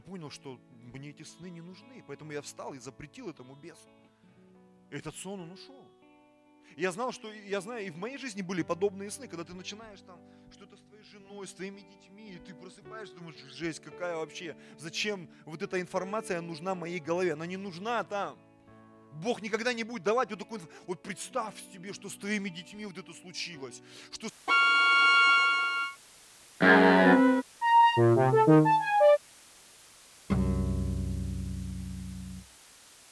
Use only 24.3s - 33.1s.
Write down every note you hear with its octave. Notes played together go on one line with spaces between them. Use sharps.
C#6 F6
F#2 G#3 A#4
C4 B4
A#5
A#5
A#2
C3
A4
D#3
A5
G#5
D5
C2 F#2